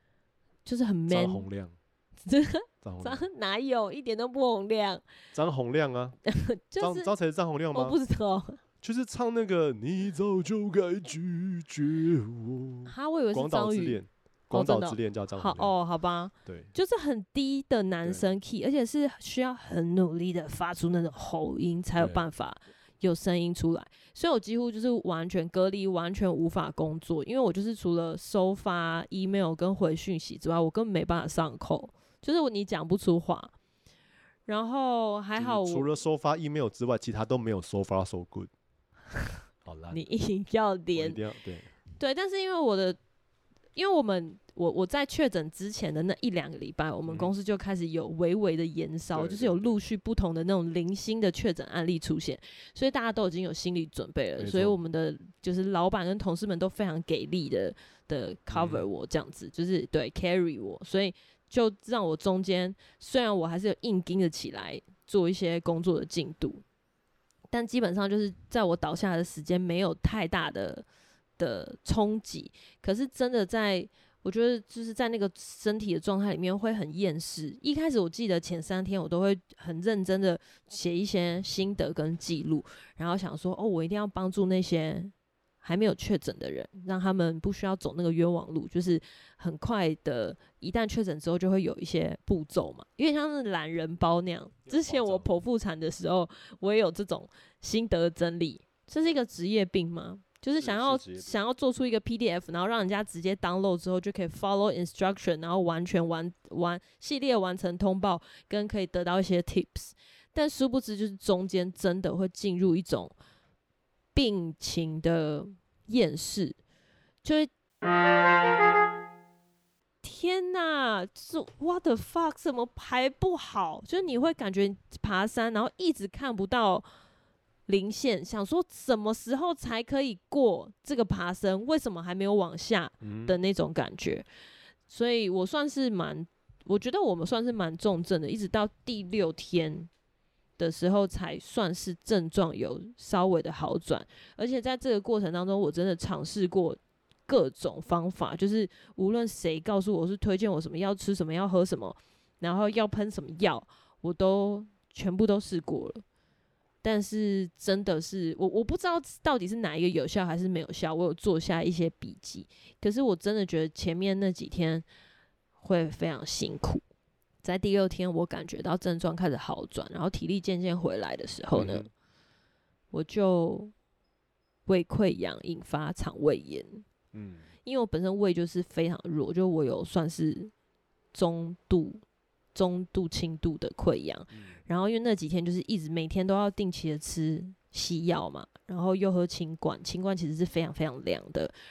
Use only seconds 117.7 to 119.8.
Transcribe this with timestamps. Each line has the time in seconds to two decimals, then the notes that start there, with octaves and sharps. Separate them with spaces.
117.84 F3 D#5
118.04 D5
118.24 C5
118.43 A#4
118.59 G#4
118.73 G#4